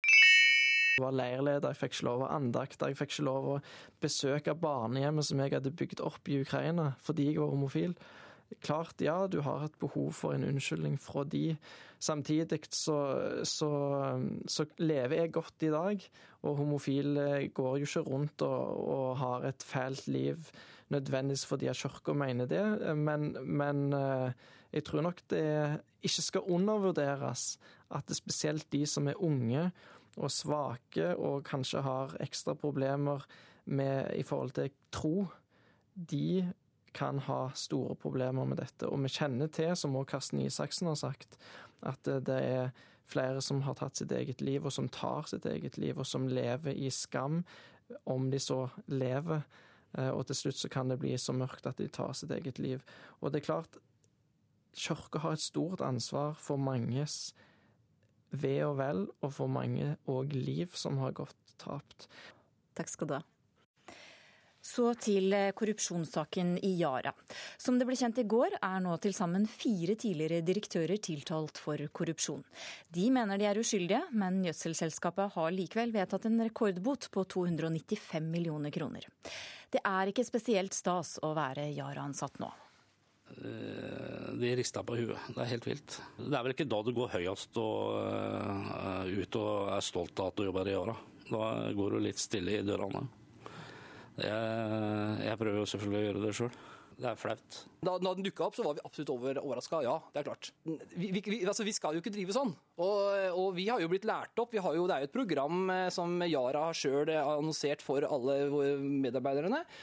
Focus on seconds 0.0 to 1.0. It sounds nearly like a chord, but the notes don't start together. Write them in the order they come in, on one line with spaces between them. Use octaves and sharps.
D7 E7 C#7 F#7 A#6